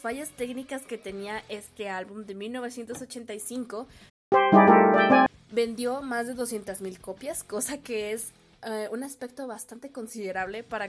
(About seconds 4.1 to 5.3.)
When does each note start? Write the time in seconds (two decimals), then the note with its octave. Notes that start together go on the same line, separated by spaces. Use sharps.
4.32 G4 C5
4.52 G3 D#4 E4 G4 G#4 D5
4.67 A3 F4 G4 A4 A#4
4.94 D5 E5 G5
5.10 C4 D5 G#5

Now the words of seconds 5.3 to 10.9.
vendió más de 200.000 copias, cosa que es eh, un aspecto bastante considerable para